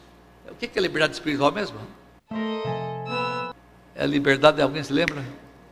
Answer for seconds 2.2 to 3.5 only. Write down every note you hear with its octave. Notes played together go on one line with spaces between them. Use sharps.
A3 A4 A#4 C5 D#5 E5
C3 F3 E5 G#5 A5
A#2 B3 E6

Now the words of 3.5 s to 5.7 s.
É a liberdade, alguém se lembra?